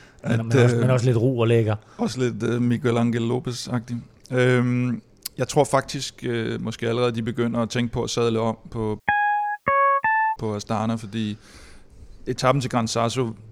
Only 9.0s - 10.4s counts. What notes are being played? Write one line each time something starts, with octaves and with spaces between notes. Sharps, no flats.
G#5
C#5
A5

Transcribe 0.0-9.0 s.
At, Men, også, øh, men også lidt ro og lækker. Også lidt uh, Miguel Angel Lopez-agtig. Øhm, jeg tror faktisk, øh, måske allerede de begynder at tænke på at sadle om på,